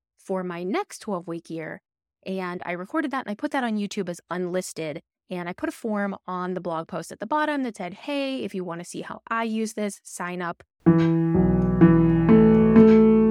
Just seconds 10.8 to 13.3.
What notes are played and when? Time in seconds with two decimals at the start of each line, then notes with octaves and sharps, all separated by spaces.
10.86 E3
11.34 B1
11.81 E3
12.29 A3
12.76 A3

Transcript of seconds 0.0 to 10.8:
for my next 12 week year. And I recorded that and I put that on YouTube as unlisted. And I put a form on the blog post at the bottom that said, Hey, if you want to see how I use this, sign up